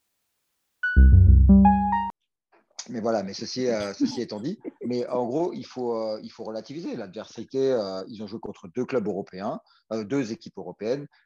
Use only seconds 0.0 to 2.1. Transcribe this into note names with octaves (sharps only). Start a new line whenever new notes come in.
F#6
C2
F#2
C2
G3
G#5
A#5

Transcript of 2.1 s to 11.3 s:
mais voilà, mais ceci, euh, ceci étant dit, mais en gros, il faut, euh, il faut relativiser l'adversité. euh, ils ont joué contre deux clubs européens, euh, deux équipes européennes,